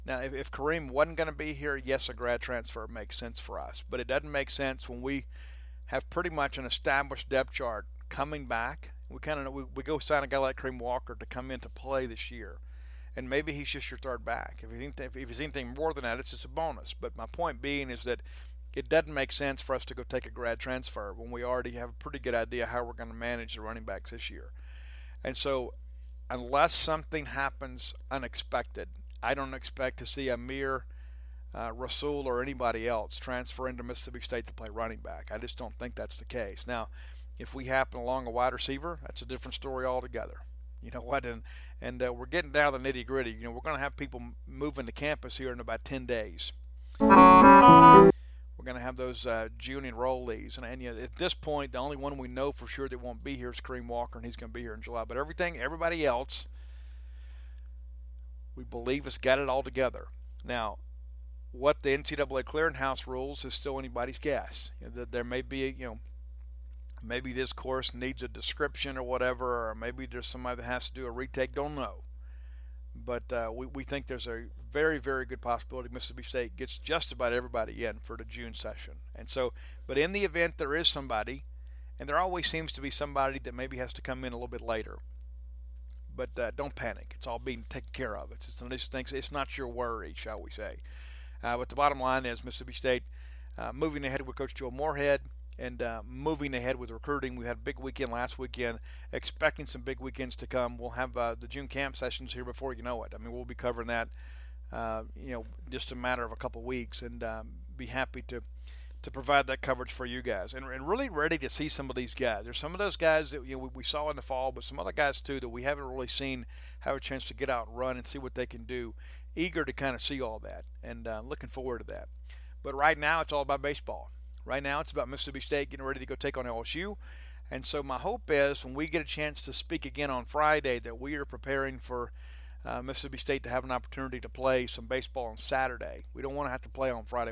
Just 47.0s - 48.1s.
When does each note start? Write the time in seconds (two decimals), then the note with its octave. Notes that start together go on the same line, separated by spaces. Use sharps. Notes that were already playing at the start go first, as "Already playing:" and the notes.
Already playing: A3 C#4
47.10 G3
47.16 F#3 C#4
47.42 G3 C#4
47.61 B3
47.68 E3
47.80 B3
47.94 G3